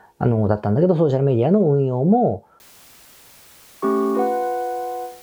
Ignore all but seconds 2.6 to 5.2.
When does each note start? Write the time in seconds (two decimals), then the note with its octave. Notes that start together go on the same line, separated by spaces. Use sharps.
3.82 A3 C#4 G4 C#6
4.14 F4 B4 F#5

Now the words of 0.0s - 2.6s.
あの、だったんだけど、ソーシャルメディアの運用も、